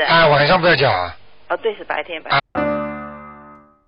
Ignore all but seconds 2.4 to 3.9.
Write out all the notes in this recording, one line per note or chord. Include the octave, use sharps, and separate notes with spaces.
D2 D4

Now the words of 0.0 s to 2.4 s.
哎，晚上不要叫啊，哦，对，是白天白天。